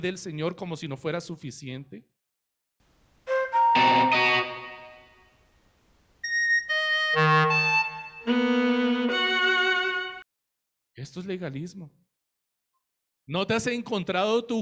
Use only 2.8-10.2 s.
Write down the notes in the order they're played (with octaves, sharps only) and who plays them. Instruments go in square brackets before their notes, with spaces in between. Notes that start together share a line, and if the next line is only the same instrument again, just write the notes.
[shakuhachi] C5
A#5
[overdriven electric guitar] B2 C4
F#4 D#5
[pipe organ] A#6
D#5
D#3
A5
[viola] A#3 B3
F#4 F#5